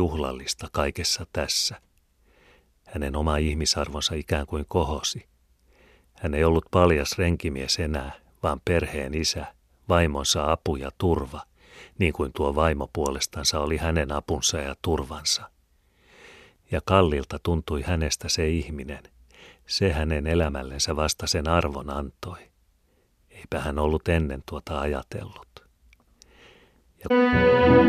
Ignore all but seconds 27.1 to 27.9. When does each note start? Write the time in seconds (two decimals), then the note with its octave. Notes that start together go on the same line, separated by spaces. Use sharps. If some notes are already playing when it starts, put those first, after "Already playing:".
Already playing: B3
27.32 E2 B2 F#3
27.67 B2 G3 C#4 E4